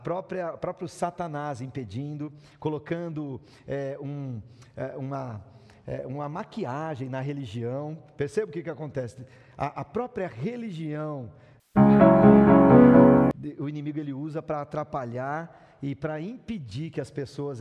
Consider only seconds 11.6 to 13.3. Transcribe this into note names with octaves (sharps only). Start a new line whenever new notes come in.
C#2 G#3
C#3 F#3 C#4 E4
C#2 G#3
C#3 F#3 C#4 E4
C#2 B3
C#3 F#3 C#4 E4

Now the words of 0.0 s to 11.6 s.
própria próprio Satanás impedindo, colocando é, um, é, uma, é, uma maquiagem na religião. Perceba o que, que acontece? A, a própria religião,